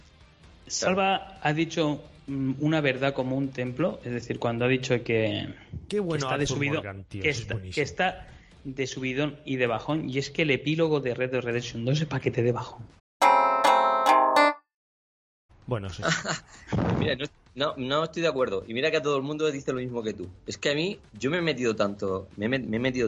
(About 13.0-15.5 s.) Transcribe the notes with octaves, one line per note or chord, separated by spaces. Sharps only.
C#3 F#3 A3 C4
C#3 F#3 A3 C4 D4
C3 D#3 G#3
D4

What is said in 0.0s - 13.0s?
Salva ha dicho mm, una verdad como un templo, es decir, cuando ha dicho que, Qué bueno que está de Morgan, tío, que, es está, buenísimo. que está de subidón y de bajón, y es que el epílogo de Red Dead Redemption 2 es para que te dé bajón.